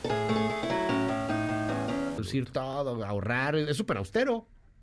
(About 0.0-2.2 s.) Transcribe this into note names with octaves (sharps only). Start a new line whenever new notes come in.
A4
A2 G#4
A3
G#4
A3
E4
F#3
A2 C#4
A2
A2 D#4
A2
E2 C#4
E2 C#4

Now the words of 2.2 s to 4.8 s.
reducir todo, ahorrar, es súper austero.